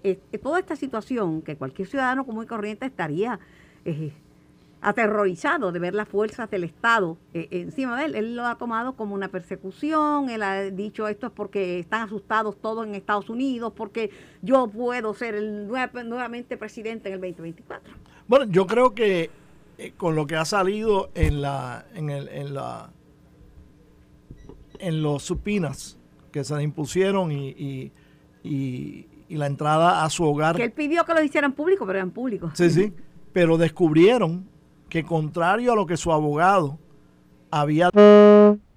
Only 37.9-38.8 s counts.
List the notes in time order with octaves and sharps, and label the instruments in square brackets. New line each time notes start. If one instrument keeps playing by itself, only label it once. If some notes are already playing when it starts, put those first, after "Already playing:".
[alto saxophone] G#3